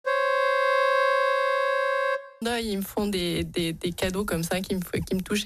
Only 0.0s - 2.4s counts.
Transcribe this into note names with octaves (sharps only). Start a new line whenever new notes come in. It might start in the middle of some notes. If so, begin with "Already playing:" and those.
C5 C#5